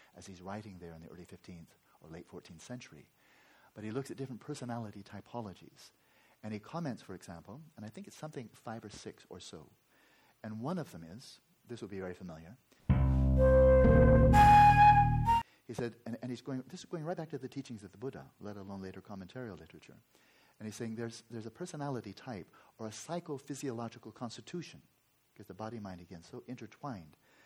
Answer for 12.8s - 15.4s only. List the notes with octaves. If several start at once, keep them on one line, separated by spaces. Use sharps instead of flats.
C2
C5
D#1 A#3
G#5
A#5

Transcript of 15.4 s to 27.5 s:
he said, and, and he's going, this is going right back to the teachings of the Buddha, let alone later commentarial literature. And he's saying there's, there's a personality type or a psychophysiological constitution, because the body mind again so intertwined,